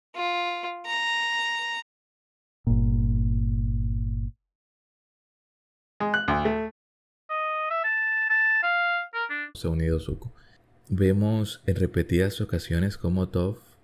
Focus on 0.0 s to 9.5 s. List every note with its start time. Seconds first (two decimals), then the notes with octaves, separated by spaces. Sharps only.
0.15 F4
0.86 A#5
2.67 G1 A#2
6.00 G#3
6.14 F#6
6.28 D2
6.45 A3
7.30 D#5
7.70 E5
7.84 A5
8.29 A5
8.63 F5
9.14 A#4
9.30 D4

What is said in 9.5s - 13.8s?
se ha unido Zuko. Vemos en repetidas ocasiones como Toph,